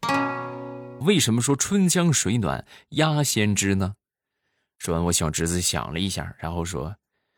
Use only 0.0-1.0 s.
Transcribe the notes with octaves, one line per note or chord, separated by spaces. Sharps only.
A#3
C#4
B2